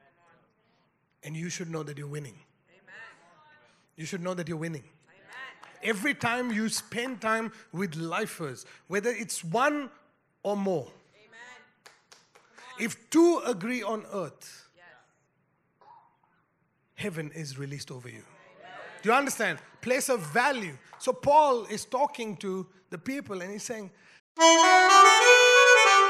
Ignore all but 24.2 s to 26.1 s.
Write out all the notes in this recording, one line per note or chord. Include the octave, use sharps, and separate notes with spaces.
E4
E4
F#4
G4
A4
B4
C#5
B4
A4
G4